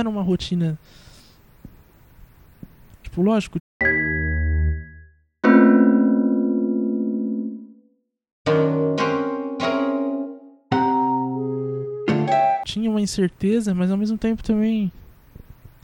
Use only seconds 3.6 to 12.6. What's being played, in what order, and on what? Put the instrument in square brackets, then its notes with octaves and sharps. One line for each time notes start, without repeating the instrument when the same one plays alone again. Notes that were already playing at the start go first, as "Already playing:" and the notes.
[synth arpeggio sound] D#2 [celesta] G#6 B6
[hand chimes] A3 A#3 C4 C#4 F4 B4
[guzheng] F#2 D#3 F#3 A#3 D4 F4
C4 C#4 F#4 G4 A#4 C5
C4 C#4 E4 G#4 A#4
[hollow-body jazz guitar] C3 C4 F#5 [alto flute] A#5
[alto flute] G#4
[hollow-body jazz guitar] D3 A3 F4
[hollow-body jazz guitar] C#5 E5 [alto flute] G5